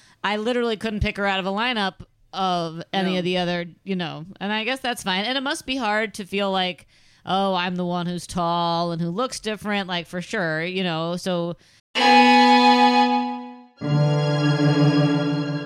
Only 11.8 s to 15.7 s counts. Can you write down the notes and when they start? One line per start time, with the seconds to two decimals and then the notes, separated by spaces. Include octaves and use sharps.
11.95 B3 G#5
13.82 D3 E3 F6 G#6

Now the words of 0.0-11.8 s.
I literally couldn't pick her out of a lineup of any No. of the other, you know. And I guess that's fine. And it must be hard to feel like, oh, I'm the one who's tall and who looks different, like for sure, you know. So